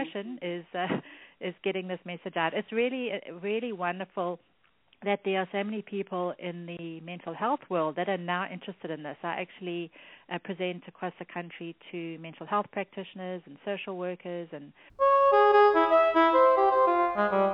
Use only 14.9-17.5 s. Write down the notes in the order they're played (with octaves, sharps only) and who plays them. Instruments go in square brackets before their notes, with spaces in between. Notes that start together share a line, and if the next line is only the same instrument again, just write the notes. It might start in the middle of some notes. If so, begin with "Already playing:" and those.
[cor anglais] C#5
G#4
G#4
E4
E5
E4
C5
G4
C5
F4
G#3
G3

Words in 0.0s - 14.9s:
mission is uh, is getting this message out it's really really wonderful that there are so many people in the mental health world that are now interested in this. I actually uh, present across the country to mental health practitioners and social workers and